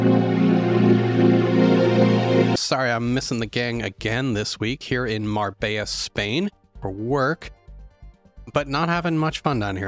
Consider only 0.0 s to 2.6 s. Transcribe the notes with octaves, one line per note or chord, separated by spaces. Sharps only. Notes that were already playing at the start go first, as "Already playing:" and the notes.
Already playing: A#2 F3 G#3 C4 F#4
F4
F#4
A#4 C5